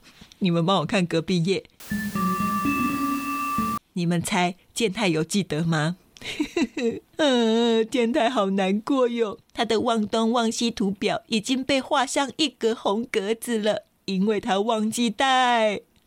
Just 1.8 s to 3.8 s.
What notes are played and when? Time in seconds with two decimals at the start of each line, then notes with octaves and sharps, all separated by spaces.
1.90 G#3 A6
2.15 F#3 D6
2.40 G#3 D6
2.65 C#4 E7
2.79 B3
2.89 C#4 D6
3.15 D6
3.39 D6
3.58 A3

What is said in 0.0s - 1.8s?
你们帮我看隔壁页，